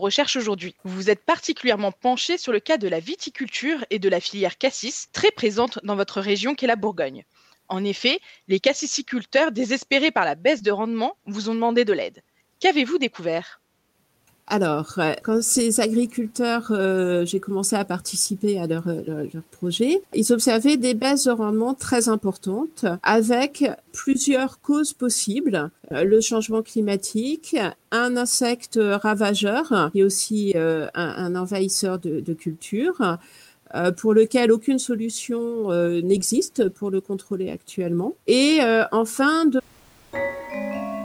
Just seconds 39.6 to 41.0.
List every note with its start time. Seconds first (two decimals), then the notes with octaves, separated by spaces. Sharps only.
40.13 C#5 A#5 B6
40.50 G#3 C4 D5
40.71 C#4 E5 F5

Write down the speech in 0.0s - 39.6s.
recherches aujourd'hui. Vous vous êtes particulièrement penché sur le cas de la viticulture et de la filière cassis, très présente dans votre région qu'est la Bourgogne. En effet, les cassiciculteurs, désespérés par la baisse de rendement, vous ont demandé de l'aide. Qu'avez-vous découvert? Alors, euh, quand ces agriculteurs, euh, j'ai commencé à participer à leur, leur, projet, ils observaient des baisses de rendement très importantes avec plusieurs causes possibles. Euh, le changement climatique, un insecte ravageur et aussi un, envahisseur de, de culture, euh, pour lequel aucune solution euh, n'existe pour le contrôler actuellement, et euh, enfin de